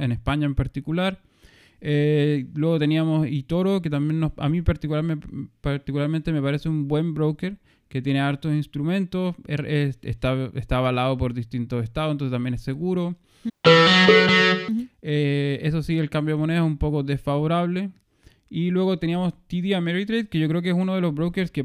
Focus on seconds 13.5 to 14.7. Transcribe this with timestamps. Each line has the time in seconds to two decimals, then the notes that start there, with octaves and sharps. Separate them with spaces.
13.66 E3 B4
13.87 F#3
14.08 F#3 A4
14.29 F#3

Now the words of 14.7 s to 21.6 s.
Eh, eso sí, el cambio de moneda es un poco desfavorable. Y luego teníamos TD Ameritrade, que yo creo que es uno de los brokers que